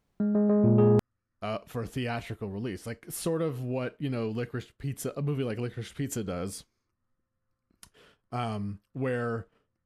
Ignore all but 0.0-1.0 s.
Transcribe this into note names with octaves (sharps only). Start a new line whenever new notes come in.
G#3
G#3
G#3
A#2
G#4